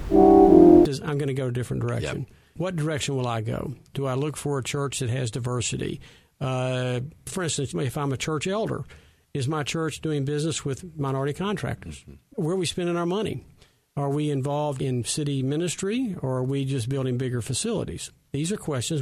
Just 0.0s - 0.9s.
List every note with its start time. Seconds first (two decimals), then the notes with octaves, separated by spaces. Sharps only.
0.12 F#3 G3 D4 E4 F#4 G4
0.48 F2 F3 D#4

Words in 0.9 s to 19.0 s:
is I'm going to go a different direction. Yep. What direction will I go? Do I look for a church that has diversity? Uh, for instance, if I'm a church elder, is my church doing business with minority contractors? Mm-hmm. Where are we spending our money? Are we involved in city ministry or are we just building bigger facilities? These are questions